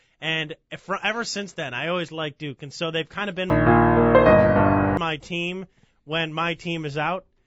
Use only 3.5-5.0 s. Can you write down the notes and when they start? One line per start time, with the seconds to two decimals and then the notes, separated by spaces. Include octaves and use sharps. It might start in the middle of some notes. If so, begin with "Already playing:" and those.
Already playing: A#1 D#3
3.66 A#2
3.97 A#3
4.15 C5
4.26 G1 D#5
4.56 G2